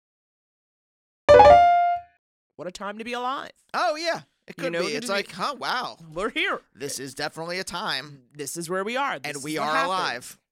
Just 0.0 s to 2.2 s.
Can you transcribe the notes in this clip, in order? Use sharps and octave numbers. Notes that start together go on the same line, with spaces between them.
D5
B4
G#5
D5
F5